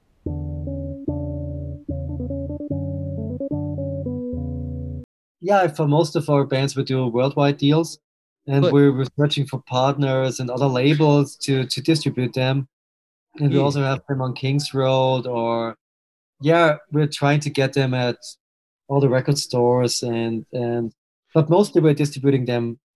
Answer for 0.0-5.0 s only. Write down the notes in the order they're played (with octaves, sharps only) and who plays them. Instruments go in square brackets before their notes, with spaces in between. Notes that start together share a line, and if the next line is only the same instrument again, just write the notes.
[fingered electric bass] E2 D3 D4
C#4
E2 C#3 D4
E2 C#3 C#4
D4
B3
C#4
D4
D4
F#2 D3 C#4
A3
B3
C#4
F#2 D3 D4
C#4
B3
E2 C#3